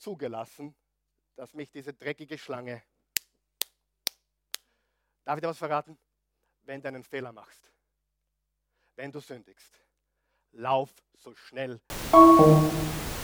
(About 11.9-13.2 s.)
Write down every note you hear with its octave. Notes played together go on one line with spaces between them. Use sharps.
E4 C#6
D#3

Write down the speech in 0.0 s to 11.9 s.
zugelassen, dass mich diese dreckige Schlange. Darf ich dir was verraten? Wenn du einen Fehler machst, wenn du sündigst, lauf so schnell